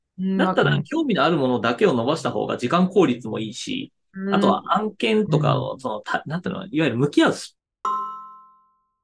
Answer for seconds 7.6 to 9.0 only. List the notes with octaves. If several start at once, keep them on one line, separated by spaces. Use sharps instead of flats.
C6 E6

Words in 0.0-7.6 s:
うん、だったら、興味のあるものだけを伸ばした方が時間効率もいいし、うん、あとは案件とかを、その、たなんていうの、いわゆる向き合う